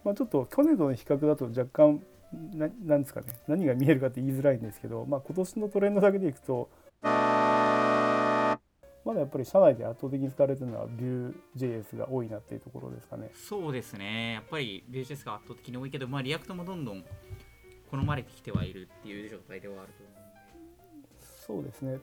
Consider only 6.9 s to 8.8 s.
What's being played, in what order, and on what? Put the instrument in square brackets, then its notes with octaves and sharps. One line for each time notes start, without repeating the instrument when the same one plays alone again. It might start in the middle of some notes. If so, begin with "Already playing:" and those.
[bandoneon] B2 A3 D4 D#5